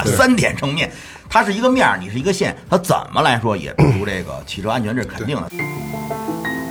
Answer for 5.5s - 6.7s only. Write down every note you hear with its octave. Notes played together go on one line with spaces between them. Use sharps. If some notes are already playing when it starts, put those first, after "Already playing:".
Already playing: F3 D7
D3 C7
D2
A3
A3
E3
F2 A#6